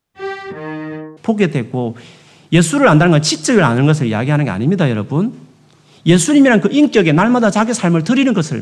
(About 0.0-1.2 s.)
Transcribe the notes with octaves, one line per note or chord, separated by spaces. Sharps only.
G4
D#3